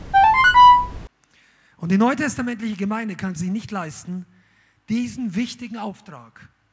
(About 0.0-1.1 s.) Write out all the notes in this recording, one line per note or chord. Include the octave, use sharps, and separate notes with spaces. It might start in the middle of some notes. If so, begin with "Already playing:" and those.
G5
A5
C6
F#6
B5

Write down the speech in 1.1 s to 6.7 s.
Und die neutestamentliche Gemeinde kann sich nicht leisten, diesen wichtigen Auftrag